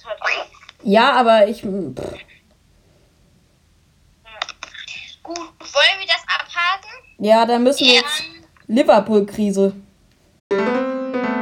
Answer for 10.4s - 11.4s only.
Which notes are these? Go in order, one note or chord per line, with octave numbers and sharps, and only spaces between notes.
G3
A3
B3
C4
B3
A3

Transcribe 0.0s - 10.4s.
hat. Ja, aber ich. Pff, Gut, wollen wir das abhaken? ja, da müssen wir Ja. jetzt. Liverpool-Krise.